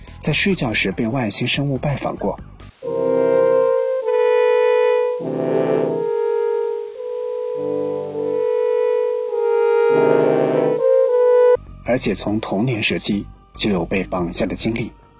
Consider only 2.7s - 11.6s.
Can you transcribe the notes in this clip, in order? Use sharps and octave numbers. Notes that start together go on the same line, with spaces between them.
F2 C3 E3 A#4 C5
A4 B4
D2 C3 E3
G4 A4
G#4 A#4
A4 B4
G2 D3
A4 B4
G#4 A#4
D2 C3 D#3
A4 B4
A#4 C5
A4 B4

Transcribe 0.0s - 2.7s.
在睡觉时被外星生物拜访过。